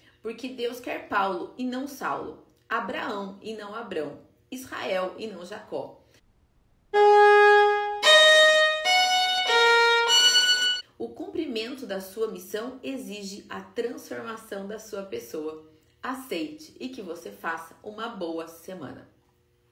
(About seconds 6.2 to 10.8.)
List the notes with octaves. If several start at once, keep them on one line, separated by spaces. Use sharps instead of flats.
G#4
D#5
F#5
A#4
F#6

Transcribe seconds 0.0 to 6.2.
porque Deus quer Paulo e não Saulo. Abraão e não Abrão, Israel e não Jacó.